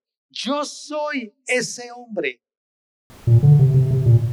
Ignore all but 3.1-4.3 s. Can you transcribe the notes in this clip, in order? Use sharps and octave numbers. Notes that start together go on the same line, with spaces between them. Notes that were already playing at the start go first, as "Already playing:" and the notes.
A#2
D3
C3
C3
C3
A#2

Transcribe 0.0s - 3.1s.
yo soy ese hombre.